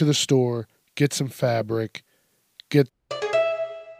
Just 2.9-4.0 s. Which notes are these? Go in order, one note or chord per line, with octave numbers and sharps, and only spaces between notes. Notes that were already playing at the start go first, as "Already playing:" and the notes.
D5
G#4
E5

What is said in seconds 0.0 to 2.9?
the store, get some fabric, get